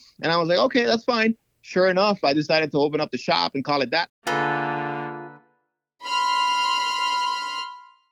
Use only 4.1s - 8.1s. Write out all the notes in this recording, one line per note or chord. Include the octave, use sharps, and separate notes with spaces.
D3 A#3 D#4 F4 G#4 A4 B4
B5 C6 F6